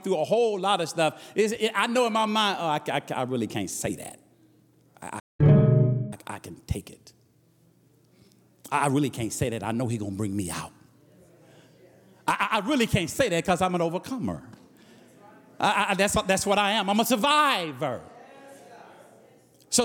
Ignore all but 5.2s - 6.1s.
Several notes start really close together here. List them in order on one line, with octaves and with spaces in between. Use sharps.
D3 F#3 B2 G#3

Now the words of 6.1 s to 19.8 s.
I, I, can take it. I really can't say that. I know He's going to bring me out. I, I really can't say that because I'm an overcomer. that's, that's what I am. I'm a survivor. So,